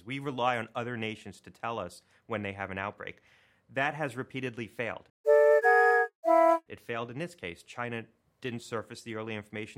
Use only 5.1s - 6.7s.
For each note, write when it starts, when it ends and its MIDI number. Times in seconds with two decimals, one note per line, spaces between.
5.27 5.57 69
5.27 5.57 74
5.63 6.01 68
5.63 6.01 70
5.63 6.01 78
5.63 6.01 92
6.25 6.52 64
6.25 6.52 76
6.25 6.52 77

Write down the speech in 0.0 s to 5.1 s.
We rely on other nations to tell us when they have an outbreak. That has repeatedly failed.